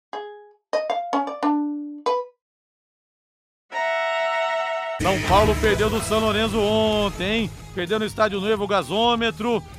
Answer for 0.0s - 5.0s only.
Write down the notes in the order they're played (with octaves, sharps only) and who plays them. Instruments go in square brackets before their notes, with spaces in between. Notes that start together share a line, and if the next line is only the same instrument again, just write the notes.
[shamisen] G#4
D#5
F5
C#4
D5
D4
B4
[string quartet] E5 F#5 A#5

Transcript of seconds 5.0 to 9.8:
São Paulo perdeu do São Lourenço ontem? Perdeu no Estádio Novo Gasômetro